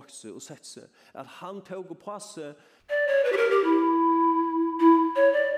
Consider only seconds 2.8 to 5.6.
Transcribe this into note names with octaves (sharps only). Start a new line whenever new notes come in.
D5
C#5
B4
G4
A#4
G4
E4
E4
C#5
D5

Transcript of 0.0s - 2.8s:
bøkt seg og sett seg, at han tog og på seg